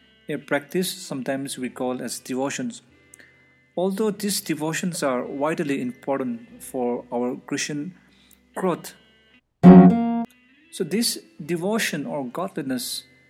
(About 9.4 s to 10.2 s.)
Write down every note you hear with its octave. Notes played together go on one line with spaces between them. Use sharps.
F3 F#3 C4 C#4 F#4 A#4
A#3